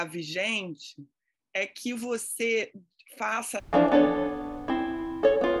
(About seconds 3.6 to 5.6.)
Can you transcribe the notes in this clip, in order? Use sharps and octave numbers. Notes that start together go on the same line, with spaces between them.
E3 F3 D4 C5
B3 D4 A4 C#5
C4 E4
A4 C#5
B3 F4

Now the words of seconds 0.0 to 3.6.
vigente, é que você faça